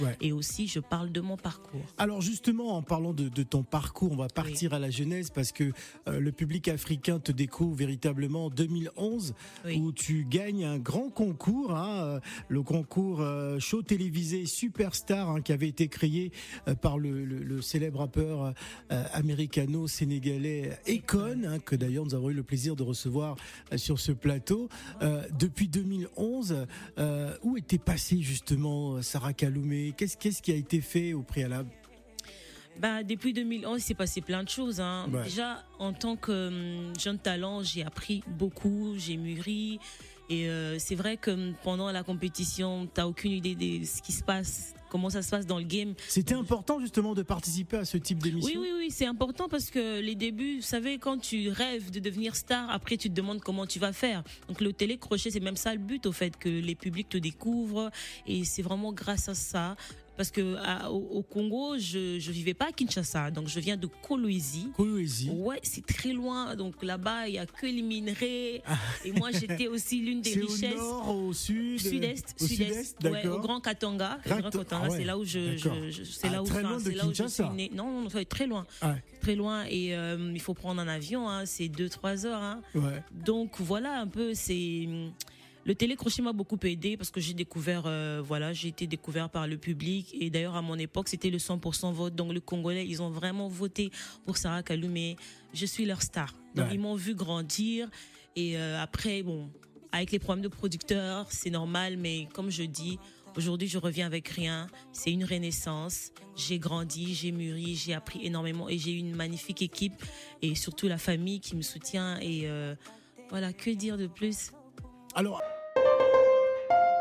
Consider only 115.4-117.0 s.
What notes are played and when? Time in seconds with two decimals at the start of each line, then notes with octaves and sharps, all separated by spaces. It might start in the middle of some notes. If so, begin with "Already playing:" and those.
Already playing: D#5
115.76 C5
115.85 D5
116.00 C5
116.14 C5
116.70 F5